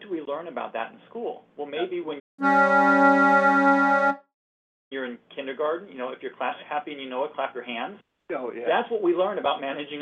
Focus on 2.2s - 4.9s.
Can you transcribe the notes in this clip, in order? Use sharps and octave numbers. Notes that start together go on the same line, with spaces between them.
G3 C#4